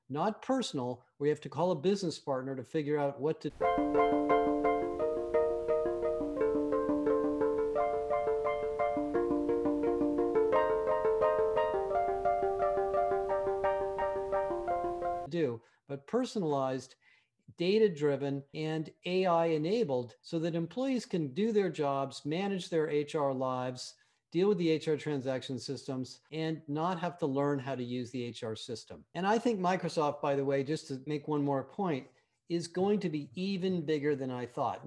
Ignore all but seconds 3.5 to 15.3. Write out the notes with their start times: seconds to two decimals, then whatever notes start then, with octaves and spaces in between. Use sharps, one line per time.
3.61 A4 C5 F5 C6
3.78 D4
3.95 A4 C5 F5 C6
4.12 D4
4.29 A4 C5 F5 C6
4.47 D4
4.64 A4 C5 F5 C6
4.82 F4
5.00 A#4 D#5
5.17 F4
5.34 A#4 D#5
5.50 F4
5.69 A#4 D#5
5.85 F4
6.02 A#4 D#5
6.21 D4
6.37 A4 C5
6.55 D4
6.72 A4 C5
6.89 D4
7.06 A4 C5
7.24 D4
7.41 A4 C5
7.58 A4
7.76 D5 F5 C6
7.93 A4
8.10 D5 F5 C6
8.27 A4
8.45 D5 F5 C6
8.63 A4
8.79 D5 F5 C6
8.97 D4
9.14 F4 A#4
9.31 D4
9.49 F4 A#4
9.65 D4
9.83 F4 A#4
10.01 D4
10.18 F4 A#4
10.35 A4
10.52 C5 D#5 A#5
10.70 A4
10.87 C5 D#5 A#5
11.05 A4
11.21 C5 D#5 A#5
11.39 A4
11.56 C5 D#5 A#5
11.74 G4
11.90 D5 F5
12.08 G4
12.25 D5 F5
12.43 G4
12.60 D5 F5
12.77 G4
12.94 D5 F5
13.11 G4
13.29 D5 G5 A#5
13.47 G4
13.64 D5 G5 A#5
13.81 G4
13.98 D5 G5 A#5
14.16 G4
14.32 D5 G5 A#5
14.50 F4
14.68 C5 F5
14.84 F4
15.02 C5 F5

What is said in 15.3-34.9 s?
do, but personalized data driven, and AI enabled so that employees can do their jobs, manage their HR lives, deal with the HR transaction systems, and not have to learn how to use the HR system. And I think Microsoft, by the way, just to make one more point, is going to be even bigger than I thought.